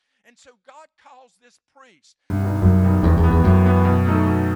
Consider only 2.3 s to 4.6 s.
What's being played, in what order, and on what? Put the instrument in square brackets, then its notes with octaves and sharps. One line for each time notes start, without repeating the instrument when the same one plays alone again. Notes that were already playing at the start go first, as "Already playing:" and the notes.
Already playing: [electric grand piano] C2 [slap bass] G2
[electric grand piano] B2 G3 D#4
[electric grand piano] C2 [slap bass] F#2
[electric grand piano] B2 G3 D#4
[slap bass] E2 [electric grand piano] A2
[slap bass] E2
[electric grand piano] E3 B3
[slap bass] E2
[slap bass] F#2 [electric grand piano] A2
[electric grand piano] E3 B3
B2
F#3 A3 D#4 A4
B2